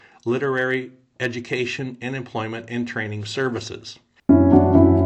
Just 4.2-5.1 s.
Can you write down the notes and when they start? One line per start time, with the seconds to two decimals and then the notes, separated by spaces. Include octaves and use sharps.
4.29 F#2 C#4 E4
4.52 F#2 D4 F#4
4.75 F#2 C#4 E4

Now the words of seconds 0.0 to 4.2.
literary education and employment and training services.